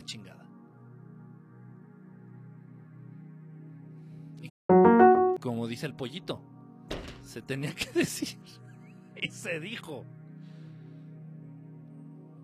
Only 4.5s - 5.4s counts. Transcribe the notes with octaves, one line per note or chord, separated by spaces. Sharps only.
F#3
A#3
F#4
F#4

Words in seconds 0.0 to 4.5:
chingada. Y